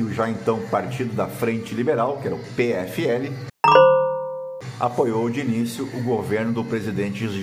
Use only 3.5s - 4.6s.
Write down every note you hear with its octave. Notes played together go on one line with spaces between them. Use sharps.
C5 A#5 B5 D6